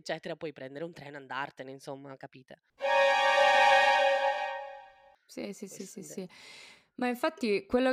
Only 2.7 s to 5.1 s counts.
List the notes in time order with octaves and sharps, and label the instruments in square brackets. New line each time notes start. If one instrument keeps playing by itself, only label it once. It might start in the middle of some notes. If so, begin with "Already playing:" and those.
[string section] C#5 D5 G5 G#5 A#5